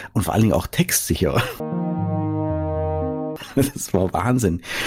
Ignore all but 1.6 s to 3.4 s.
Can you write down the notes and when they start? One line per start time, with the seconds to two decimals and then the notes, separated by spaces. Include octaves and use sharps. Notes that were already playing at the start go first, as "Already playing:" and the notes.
Already playing: D#3 A#3
1.72 F3
1.98 G#2
2.24 D#4
2.50 F2
2.76 F2
3.02 C4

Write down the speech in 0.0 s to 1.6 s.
und vor allen Dingen auch textsicher.